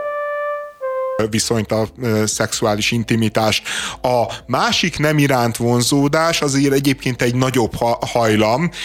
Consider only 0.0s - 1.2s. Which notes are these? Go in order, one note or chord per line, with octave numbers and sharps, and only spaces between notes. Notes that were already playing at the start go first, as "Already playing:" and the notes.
Already playing: D5
C5